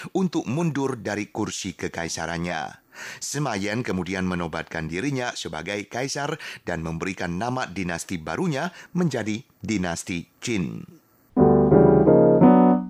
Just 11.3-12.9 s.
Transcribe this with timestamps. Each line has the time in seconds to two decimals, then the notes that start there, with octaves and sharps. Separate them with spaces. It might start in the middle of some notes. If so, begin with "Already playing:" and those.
11.36 D2 D3 G3 B3
11.71 D2 C#3 E3 G3
12.06 C#3 F3 A#3 D#4
12.41 F#3 B3 D4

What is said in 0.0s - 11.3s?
untuk mundur dari kursi kekaisarannya. Semayan kemudian menobatkan dirinya sebagai kaisar dan memberikan nama dinasti barunya menjadi dinasti Qin.